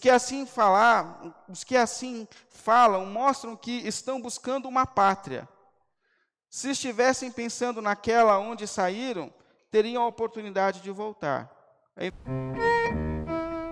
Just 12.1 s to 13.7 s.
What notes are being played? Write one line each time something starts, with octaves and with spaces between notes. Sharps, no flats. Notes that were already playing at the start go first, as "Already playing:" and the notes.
C3
A#4
D#2
E4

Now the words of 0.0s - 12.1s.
que assim falar, os que assim falam mostram que estão buscando uma pátria. Se estivessem pensando naquela onde saíram, teriam a oportunidade de voltar. Em